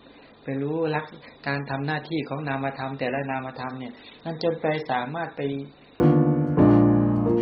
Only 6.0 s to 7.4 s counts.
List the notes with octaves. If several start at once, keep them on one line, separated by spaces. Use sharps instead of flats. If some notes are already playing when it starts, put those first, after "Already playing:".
Already playing: D#2 D3 F3 B3 D4
A#1 A#2 G#3 D4
F3 A#3